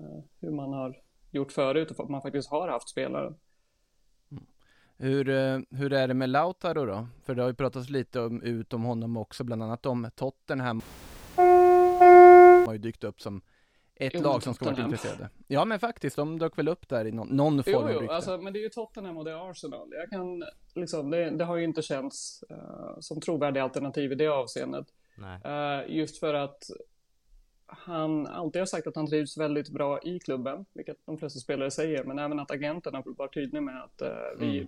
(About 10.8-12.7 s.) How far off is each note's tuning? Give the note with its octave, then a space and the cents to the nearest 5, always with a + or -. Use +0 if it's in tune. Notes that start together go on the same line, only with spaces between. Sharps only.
F4 +45
F4 +35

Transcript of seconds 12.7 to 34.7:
har ju dykt upp som ett jo, lag som ska vara intresserade. Ja men faktiskt, de dök väl upp där i någon, någon form jo, jo, av alltså, men det är ju Tottenham och det är Arsenal. Jag kan, liksom, det, det har ju inte känts uh, som trovärdiga alternativ i det avseendet. Uh, just för att han alltid har sagt att han trivs väldigt bra i klubben, vilket de flesta spelare säger, men även att agenten har varit tydlig med att uh, vi, mm.